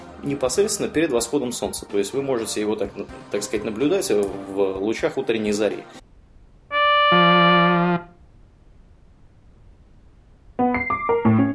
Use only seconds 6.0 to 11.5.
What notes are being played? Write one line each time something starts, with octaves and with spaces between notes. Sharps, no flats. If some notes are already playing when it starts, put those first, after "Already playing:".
D5
F3
B3
C7
D6
A#4
A2
C#4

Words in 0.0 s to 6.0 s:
непосредственно перед восходом солнца. То есть вы можете его, так, так сказать, наблюдать в лучах утренней зари.